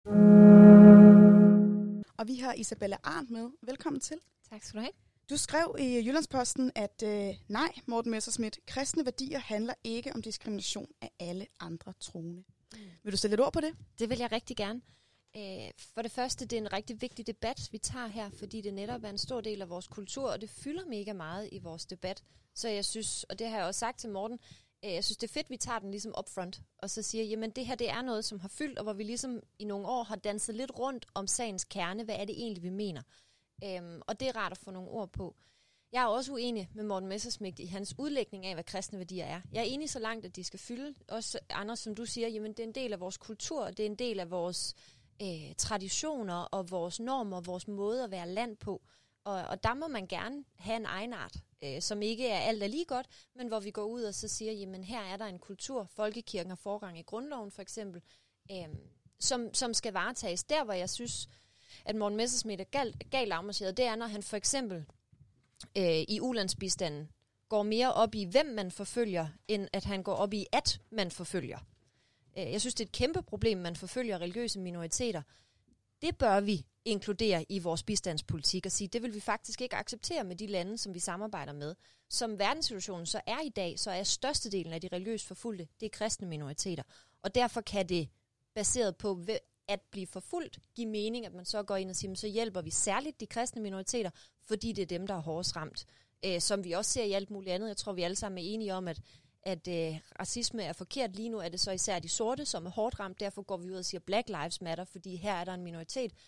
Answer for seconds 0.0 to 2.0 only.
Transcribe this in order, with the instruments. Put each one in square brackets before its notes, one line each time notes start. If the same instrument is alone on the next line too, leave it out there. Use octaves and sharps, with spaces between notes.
[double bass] F3 G#3